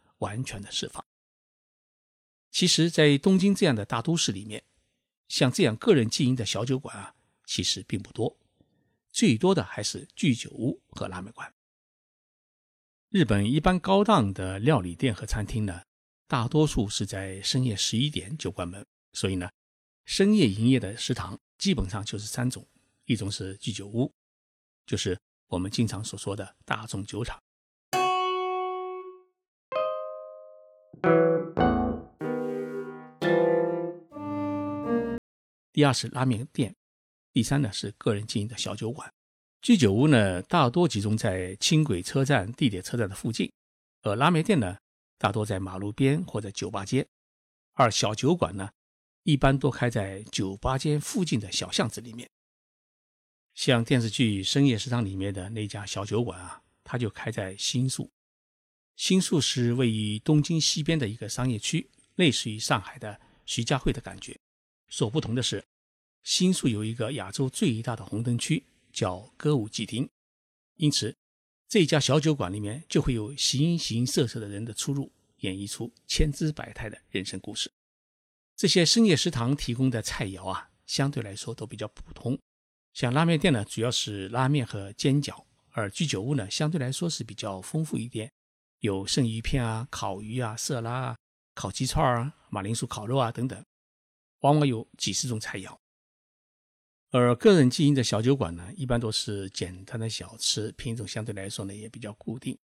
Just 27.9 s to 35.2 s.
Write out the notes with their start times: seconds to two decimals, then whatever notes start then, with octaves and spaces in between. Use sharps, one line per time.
27.93 F#4
29.72 C5 D#5
31.04 E3 F#3
31.57 A1 E2 F#5
32.21 D#3 B3 G4
33.22 E3 F3 G3 B4 A6
34.13 G#2 D4
34.82 C#2 A#3